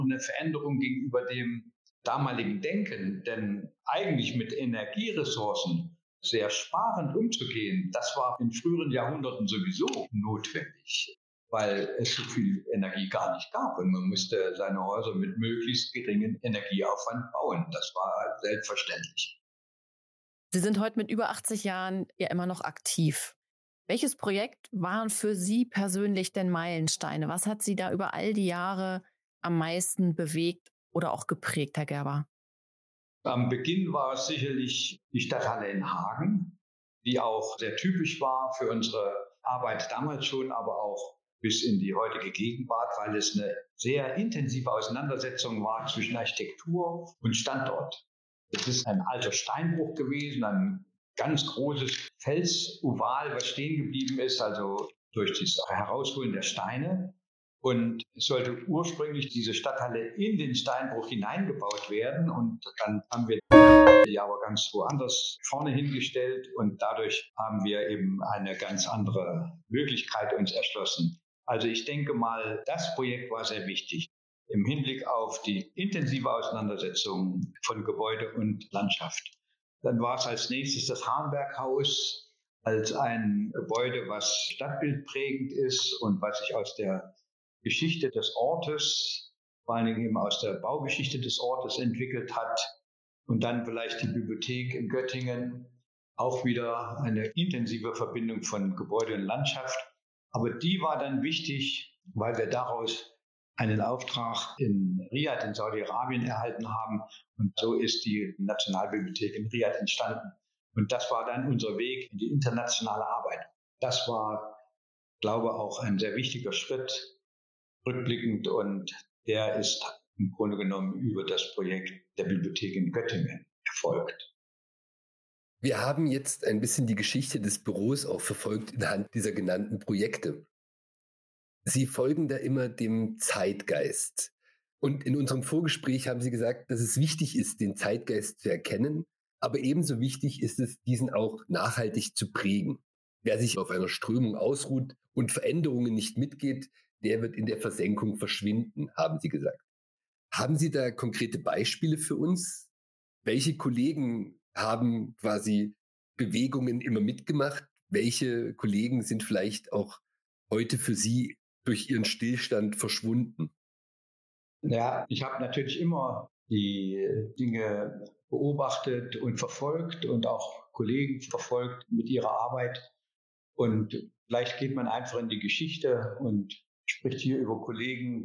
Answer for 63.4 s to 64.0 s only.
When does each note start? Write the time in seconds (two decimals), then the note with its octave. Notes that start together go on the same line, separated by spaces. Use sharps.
63.52 D#4 C#5
63.87 C5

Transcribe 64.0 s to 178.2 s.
die aber ganz woanders vorne hingestellt. Und dadurch haben wir eben eine ganz andere Möglichkeit uns erschlossen. Also ich denke mal, das Projekt war sehr wichtig im Hinblick auf die intensive Auseinandersetzung von Gebäude und Landschaft. Dann war es als nächstes das Harnberghaus als ein Gebäude, was stadtbildprägend ist und was sich aus der Geschichte des Ortes, vor allen Dingen eben aus der Baugeschichte des Ortes entwickelt hat. Und dann vielleicht die Bibliothek in Göttingen, auch wieder eine intensive Verbindung von Gebäude und Landschaft. Aber die war dann wichtig, weil wir daraus einen Auftrag in Riyadh in Saudi-Arabien erhalten haben. Und so ist die Nationalbibliothek in Riyadh entstanden. Und das war dann unser Weg in die internationale Arbeit. Das war, glaube ich, auch ein sehr wichtiger Schritt, rückblickend und der ist im Grunde genommen über das Projekt der Bibliothek in Göttingen erfolgt. Wir haben jetzt ein bisschen die Geschichte des Büros auch verfolgt inhand dieser genannten Projekte. Sie folgen da immer dem Zeitgeist. Und in unserem Vorgespräch haben Sie gesagt, dass es wichtig ist, den Zeitgeist zu erkennen, aber ebenso wichtig ist es, diesen auch nachhaltig zu prägen. Wer sich auf einer Strömung ausruht und Veränderungen nicht mitgeht, der wird in der Versenkung verschwinden, haben Sie gesagt. Haben Sie da konkrete Beispiele für uns? Welche Kollegen haben quasi Bewegungen immer mitgemacht? Welche Kollegen sind vielleicht auch heute für Sie durch ihren Stillstand verschwunden? Ja, ich habe natürlich immer die Dinge beobachtet und verfolgt und auch Kollegen verfolgt mit ihrer Arbeit. Und vielleicht geht man einfach in die Geschichte und spricht hier über Kollegen,